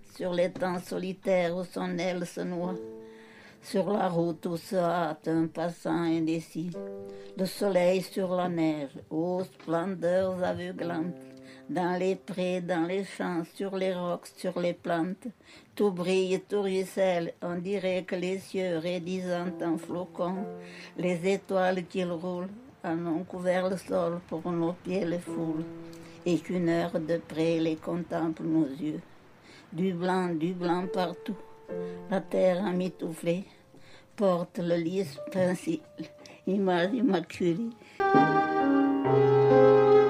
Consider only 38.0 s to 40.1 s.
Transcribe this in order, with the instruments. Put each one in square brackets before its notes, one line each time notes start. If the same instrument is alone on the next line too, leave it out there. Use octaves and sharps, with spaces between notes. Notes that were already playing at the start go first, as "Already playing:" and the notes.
Already playing: [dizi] G4
[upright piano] D#3
C#4
[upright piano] C3 [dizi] A#4
[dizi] G#4
[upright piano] C4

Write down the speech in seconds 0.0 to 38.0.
sur les temps solitaires où son aile se noie. Sur la route où se hâte un passant indécis, le soleil sur la neige, ô splendeurs aveuglantes, dans les prés, dans les champs, sur les rocs, sur les plantes, tout brille, tout ruisselle, on dirait que les cieux raidissant en flocons, les étoiles qu'ils roulent, en ont couvert le sol pour nos pieds les foulent, et qu'une heure de près les contemple nos yeux. Du blanc, du blanc partout, la terre amitouflée porte le lys principe, image immaculée,